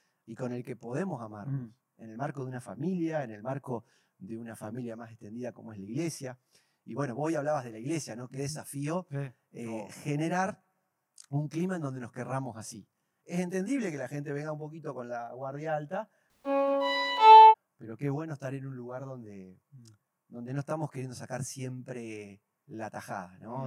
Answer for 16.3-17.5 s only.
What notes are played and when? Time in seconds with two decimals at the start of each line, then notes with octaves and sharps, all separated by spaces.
16.45 C#4
16.83 B5
17.19 A4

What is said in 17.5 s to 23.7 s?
pero qué bueno estar en un lugar donde, Mm. donde no estamos queriendo sacar siempre la tajada, ¿no?